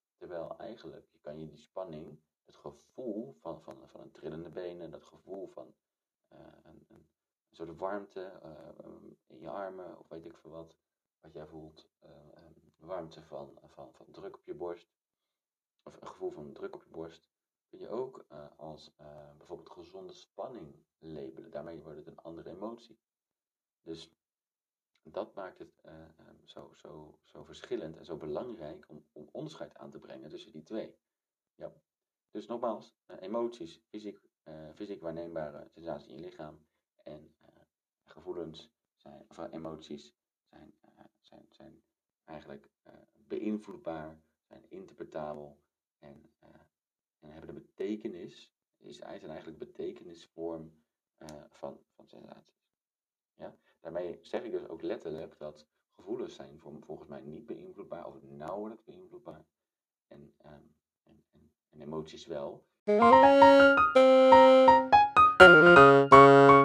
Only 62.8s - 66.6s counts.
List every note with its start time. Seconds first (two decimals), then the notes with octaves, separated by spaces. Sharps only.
62.88 G#3
63.00 A#3 C6
63.11 C4 A#5
63.23 C#4 G#5
63.42 A#5
63.60 F6
63.77 D#6
63.96 C4
64.32 A#5
64.68 A#5
64.92 G#5
65.17 D#6
65.40 F#3 F6
65.48 F3
65.54 D#3
65.62 F3 F6
65.76 C#3 D#6
66.12 C#3 C#6
66.49 C#6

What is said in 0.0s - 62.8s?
Terwijl eigenlijk, je kan je die spanning, het gevoel van, van, van een trillende benen, dat gevoel van uh, een, een, soort warmte uh, in je armen of weet ik veel wat, wat jij voelt, uh, warmte van, van, van druk op je borst, of een gevoel van druk op je borst, je ook als bijvoorbeeld gezonde spanning labelen. Daarmee wordt het een andere emotie. Dus dat maakt het zo, zo, zo verschillend en zo belangrijk om, om onderscheid aan te brengen tussen die twee. Ja. Dus nogmaals, emoties, fysiek, fysiek waarneembare sensaties in je lichaam en gevoelens zijn, of emoties zijn, zijn, zijn eigenlijk beïnvloedbaar, zijn interpretabel en, en hebben de betekenis, is, zijn eigenlijk betekenisvorm van, van sensaties. Ja? Daarmee zeg ik dus ook letterlijk dat gevoelens zijn volgens mij niet beïnvloedbaar of nauwelijks beïnvloedbaar en, um, en, en, en, emoties wel.